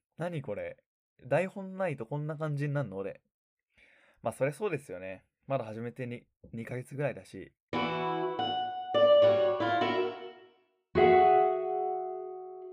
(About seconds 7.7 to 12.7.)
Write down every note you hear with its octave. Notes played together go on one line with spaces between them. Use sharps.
E3 E4 F#4
F#5
D5
G3 F#4 C#5
E4 F4
F#4 A#4 E5
F#4 G#4 E5 F#5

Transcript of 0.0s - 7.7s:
何これ？台本ないとこんな感じになるの？俺。まあ、それそうですよね。まだ始めてに 2ヶ月ぐらいだし、